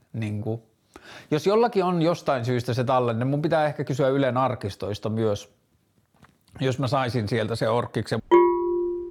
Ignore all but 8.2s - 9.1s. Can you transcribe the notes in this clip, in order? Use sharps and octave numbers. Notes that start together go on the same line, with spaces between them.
F4 G4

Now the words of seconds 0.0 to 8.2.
Niin kuin. Jos jollakin on jostain syystä se tallenne, mun pitää ehkä kysyä Ylen arkistoista myös, jos mä saisin sieltä se orkkiksen.